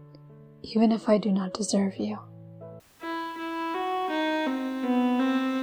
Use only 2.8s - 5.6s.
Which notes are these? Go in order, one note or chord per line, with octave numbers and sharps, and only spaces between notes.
E4
E4
F#4
D#4
C4
B3
C4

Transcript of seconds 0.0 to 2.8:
even if I do not deserve you.